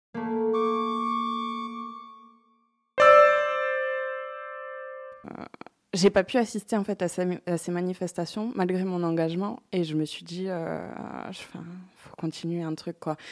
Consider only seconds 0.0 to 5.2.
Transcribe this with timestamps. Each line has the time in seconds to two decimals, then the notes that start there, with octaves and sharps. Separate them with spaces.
0.14 A3 A#3
0.54 C#6 D6
2.98 C5 D5 E6